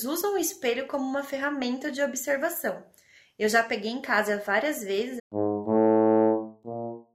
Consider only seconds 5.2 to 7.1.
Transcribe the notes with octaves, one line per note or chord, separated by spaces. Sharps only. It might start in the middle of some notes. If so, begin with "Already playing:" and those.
G#2
A2
A#2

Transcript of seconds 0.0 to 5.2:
usam o espelho como uma ferramenta de observação. Eu já peguei em casa várias vezes